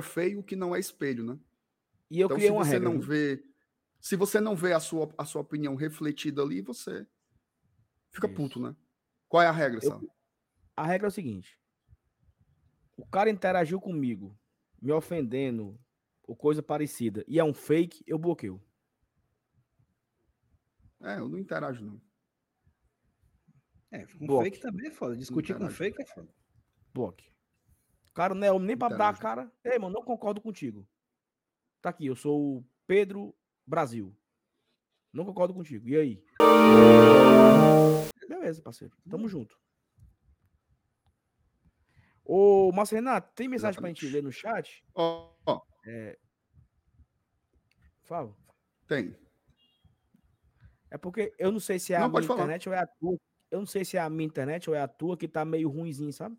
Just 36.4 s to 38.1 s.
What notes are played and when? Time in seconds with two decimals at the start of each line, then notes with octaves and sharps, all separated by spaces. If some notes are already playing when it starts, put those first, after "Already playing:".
Already playing: A3 D#4 G4 A#4 D5
36.65 A#2
37.08 C3
37.51 D#3